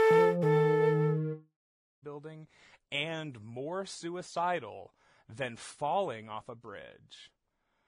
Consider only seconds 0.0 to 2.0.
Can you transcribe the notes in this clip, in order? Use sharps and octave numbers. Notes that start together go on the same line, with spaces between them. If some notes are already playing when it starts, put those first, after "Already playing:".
Already playing: A4
E3
F3
D#3 A4